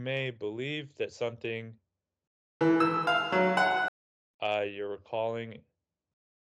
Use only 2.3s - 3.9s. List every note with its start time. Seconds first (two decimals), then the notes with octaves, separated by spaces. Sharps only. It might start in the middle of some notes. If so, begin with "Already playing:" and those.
2.61 E3
2.80 E6
3.07 F5
3.32 F#3
3.57 F#5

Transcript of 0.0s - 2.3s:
may believe that something